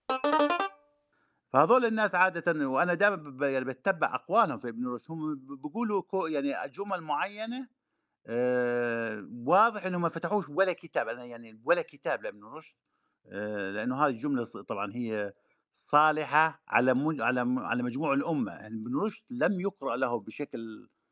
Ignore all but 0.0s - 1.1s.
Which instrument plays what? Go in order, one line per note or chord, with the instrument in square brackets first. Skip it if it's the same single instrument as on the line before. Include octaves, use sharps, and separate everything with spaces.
[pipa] C4
D4
D#4
D4
F4
G4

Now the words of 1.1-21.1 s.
فهذول الناس عادة وأنا دائما يعني بتبع أقوالهم في ابن رشد هم بيقولوا يعني جمل معينة آه واضح إنهم ما فتحوش ولا كتاب. أنا يعني ولا كتاب لابن رشد آه لأنه هذه الجملة طبعا هي صالحة على على على مجموع الأمة يعني ابن رشد لم يقرأ له بشكل